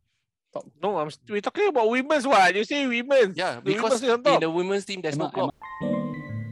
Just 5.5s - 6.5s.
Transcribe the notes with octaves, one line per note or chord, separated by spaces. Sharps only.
A5 C6 A#6
D#3 G3 A#3 B3 C5 D5
C6
D3 B6
A2